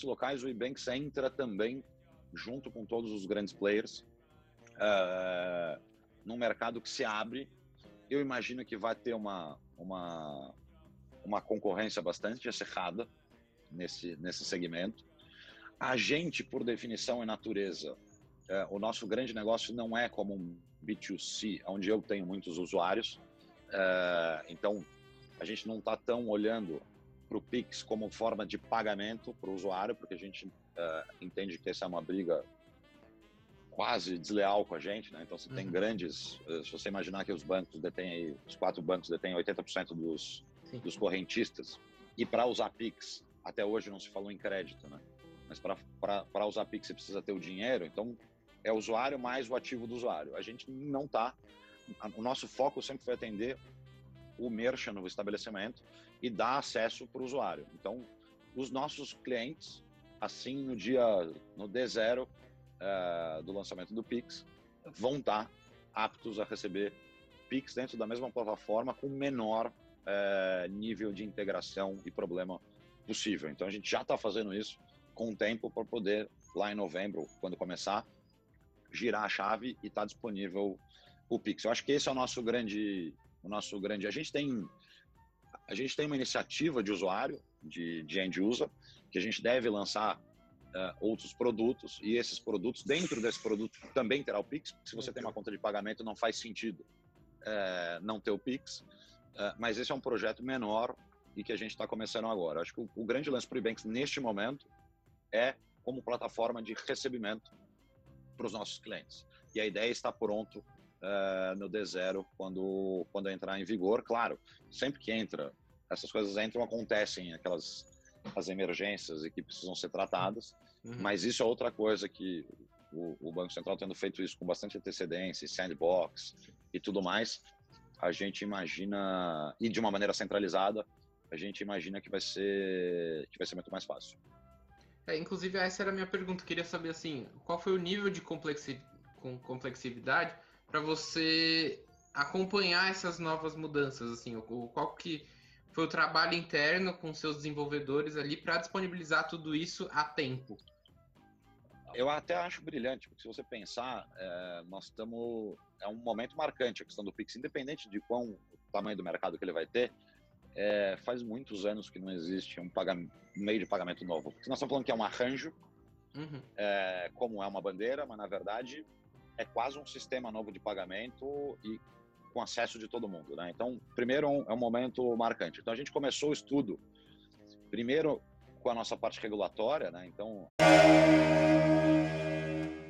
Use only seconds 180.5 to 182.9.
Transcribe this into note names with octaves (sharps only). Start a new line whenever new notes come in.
D#2 D#4